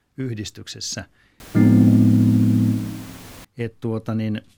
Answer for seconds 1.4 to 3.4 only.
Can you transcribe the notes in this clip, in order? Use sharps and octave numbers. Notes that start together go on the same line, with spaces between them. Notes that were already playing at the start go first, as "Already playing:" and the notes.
A2 F3 G#3 B3 C4 D#4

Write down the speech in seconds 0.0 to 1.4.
yhdistyksessä.